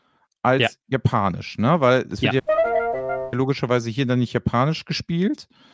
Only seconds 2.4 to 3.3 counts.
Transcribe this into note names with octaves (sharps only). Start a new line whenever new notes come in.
D#5
E5
A#3 F5
E5
F5
C3 E5
F5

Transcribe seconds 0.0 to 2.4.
als ja. Japanisch, ne? Weil es wird ja.